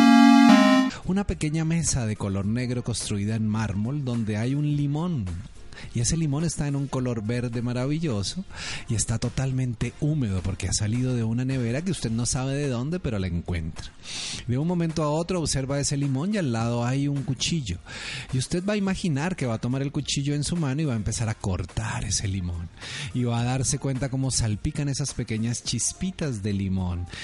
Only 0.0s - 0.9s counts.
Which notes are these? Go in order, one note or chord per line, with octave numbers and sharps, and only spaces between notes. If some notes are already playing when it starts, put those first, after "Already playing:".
Already playing: A#3 C#4
G#3 C4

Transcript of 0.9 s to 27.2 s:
una pequeña mesa de color negro construida en mármol donde hay un limón. Y ese limón está en un color verde maravilloso y está totalmente húmedo porque ha salido de una nevera que usted no sabe de dónde, pero la encuentra. De un momento a otro observa ese limón y al lado hay un cuchillo. Y usted va a imaginar que va a tomar el cuchillo en su mano y va a empezar a cortar ese limón. Y va a darse cuenta cómo salpican esas pequeñas chispitas de limón.